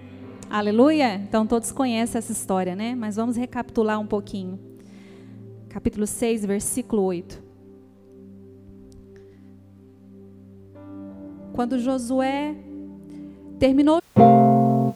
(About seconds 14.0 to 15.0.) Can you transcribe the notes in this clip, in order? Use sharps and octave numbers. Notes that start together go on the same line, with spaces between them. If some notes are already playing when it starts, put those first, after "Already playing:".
C3 A3 G4 A#4 F5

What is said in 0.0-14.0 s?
Aleluia? Então todos conhecem essa história, né? Mas vamos recapitular um pouquinho. Capítulo 6, versículo 8. Quando Josué terminou